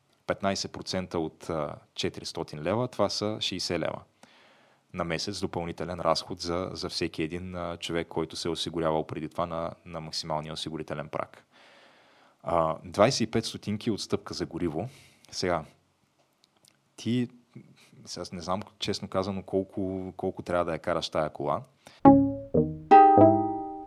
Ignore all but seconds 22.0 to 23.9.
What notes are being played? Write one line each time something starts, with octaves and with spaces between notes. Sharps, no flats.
A1 D2 C#4
E2 D#3
D#4 G4 G#4
G#2 E4